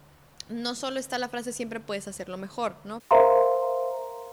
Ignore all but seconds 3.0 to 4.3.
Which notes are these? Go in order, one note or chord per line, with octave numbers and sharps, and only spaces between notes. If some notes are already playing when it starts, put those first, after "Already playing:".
A#4 C5 E5 F5 A#5 C6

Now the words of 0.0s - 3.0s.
no solo está la frase siempre puedes hacerlo mejor, ¿no?